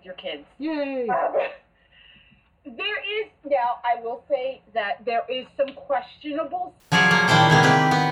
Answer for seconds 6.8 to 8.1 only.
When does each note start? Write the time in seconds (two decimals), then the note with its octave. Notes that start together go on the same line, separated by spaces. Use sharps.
6.92 F3 F#3 G#4 D5 F5 F#5
7.11 A#3
7.28 A#2 D#3 D4 E4 C5 G5
7.50 C3 G#3 A#3 B3
7.63 C4 G4 B4
7.91 B3